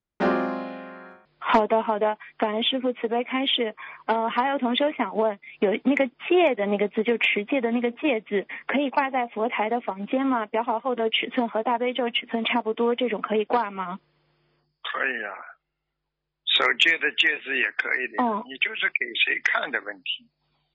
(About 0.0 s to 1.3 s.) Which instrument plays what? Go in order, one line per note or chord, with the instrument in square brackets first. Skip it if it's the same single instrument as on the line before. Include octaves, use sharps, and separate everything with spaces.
[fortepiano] F#3 G#3 C4 F4 D5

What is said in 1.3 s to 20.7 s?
好的好的，感恩师傅慈悲开示。呃，还有同修想问，有那个戒的那个字，就持戒的那个戒字，可以挂在佛台的房间吗？裱好后的尺寸和大悲咒尺寸差不多，这种可以挂吗？可以啊，手戒的戒指也可以的你就是给谁看的问题。